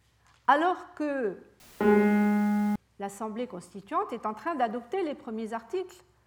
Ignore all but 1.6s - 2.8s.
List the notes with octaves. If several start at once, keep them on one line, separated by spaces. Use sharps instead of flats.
G#3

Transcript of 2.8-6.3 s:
l'Assemblée constituante est en train d'adopter les premiers articles